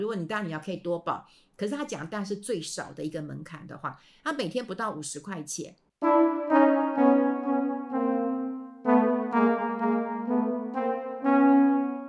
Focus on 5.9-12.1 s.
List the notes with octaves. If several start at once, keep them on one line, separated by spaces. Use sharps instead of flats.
D4 E4
C#4 D#4
B3 C#4
B3 C#4
A#3 C4
A3 B3
G#3 A#3
G#3 A#3
A3 B3
A#3 C4
B3 C#4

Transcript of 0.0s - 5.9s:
如果你当然你要可以多保，可是他讲但是最少的一个门槛的话，他每天不到五十块钱，